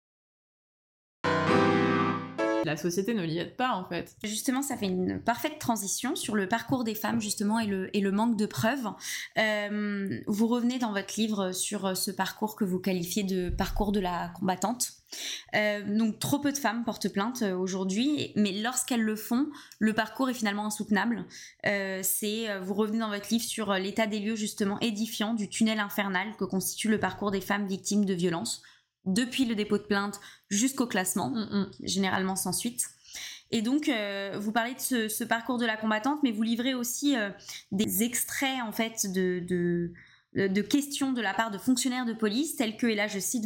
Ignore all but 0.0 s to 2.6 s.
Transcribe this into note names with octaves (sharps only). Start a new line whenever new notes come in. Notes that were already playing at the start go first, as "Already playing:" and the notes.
F#2 D#3 B4
G#2 E3 G3 B3 C4 G4
E4 A4 C#5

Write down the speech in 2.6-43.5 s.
la société ne l'y aide pas en fait Justement, ça fait une parfaite transition sur le parcours des femmes justement et le, et le manque de preuves. Euh, vous revenez dans votre livre sur ce parcours que vous qualifiez de parcours de la combattante. Euh, donc trop peu de femmes portent plainte euh, aujourd'hui, mais lorsqu'elles le font, le parcours est finalement insoutenable. Euh, c'est vous revenez dans votre livre sur l'état des lieux justement édifiant du tunnel infernal que constitue le parcours des femmes victimes de violences depuis le dépôt de plainte jusqu'au classement, Mm, mm. généralement sans suite. Et donc, euh, vous parlez de ce, ce parcours de la combattante, mais vous livrez aussi des extraits en fait de, de de questions de la part de fonctionnaires de police tels que, et là je cite